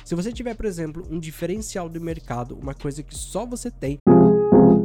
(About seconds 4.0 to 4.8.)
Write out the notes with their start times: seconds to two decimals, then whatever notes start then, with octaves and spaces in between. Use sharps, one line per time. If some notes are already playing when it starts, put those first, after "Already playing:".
4.07 C#2 C3 F3 C4 G#4
4.52 C#2 C3 F3 C4